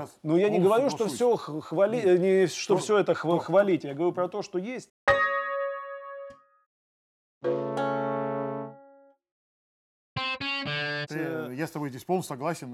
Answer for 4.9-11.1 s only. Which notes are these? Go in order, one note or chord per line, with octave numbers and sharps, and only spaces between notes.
C#5 D#6 A#6
C#3 A3 F4 B4
C#4
C4
C#4
D3